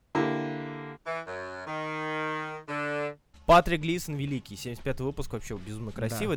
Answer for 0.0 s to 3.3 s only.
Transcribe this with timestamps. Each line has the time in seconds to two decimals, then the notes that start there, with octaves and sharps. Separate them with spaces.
0.15 D3 A#3 E4 G4
1.06 E3
1.27 F#2
1.66 D#3
2.68 D3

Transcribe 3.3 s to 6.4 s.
Патрик Глисон великий, 75 выпуск вообще безумно красивый.